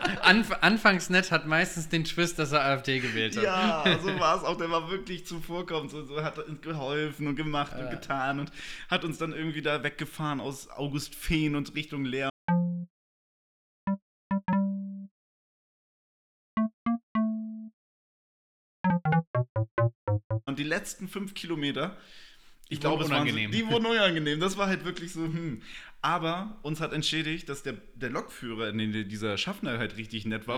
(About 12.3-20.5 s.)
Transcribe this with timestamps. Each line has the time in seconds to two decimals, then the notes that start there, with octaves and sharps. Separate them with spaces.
12.48 F3
13.87 G3
14.31 G3
14.48 F#3
14.53 G3
16.57 A3
16.86 A#3
17.15 A3
18.84 F#3
18.90 F3
19.05 D#3
19.12 E3
19.35 B2
19.56 A2
19.78 A#2
20.08 G#2
20.31 A2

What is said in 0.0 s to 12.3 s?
Anf Anfangs nett hat meistens den Twist, dass er AfD gewählt hat. Ja, so war es auch. Der war wirklich zuvorkommend. So, so hat er uns geholfen und gemacht und getan und hat uns dann irgendwie da weggefahren aus Augustfehn und Richtung Leer.